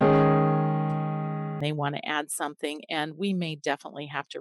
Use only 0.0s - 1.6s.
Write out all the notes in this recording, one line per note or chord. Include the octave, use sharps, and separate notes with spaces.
D#3 G#3 C#4 G#4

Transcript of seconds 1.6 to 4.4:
they want to add something. And we may definitely have to